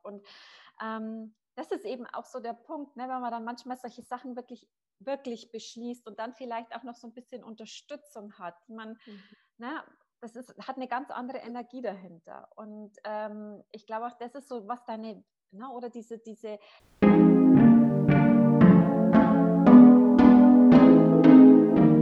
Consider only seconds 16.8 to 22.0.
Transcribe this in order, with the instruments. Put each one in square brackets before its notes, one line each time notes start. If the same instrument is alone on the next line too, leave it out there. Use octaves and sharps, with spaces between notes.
[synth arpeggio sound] F3 G#3 C4 D#4 G#4
D3 G3 A#3 D4
D3 G3 A#3 D4
F3 A3 C#4
F3 A3 C#4
G#3 B3 D4
G#3 B3 D4
E3 A3 C4 D#4 G#4
E3 A3 C4 D#4 G#4
D#3 G3 A#3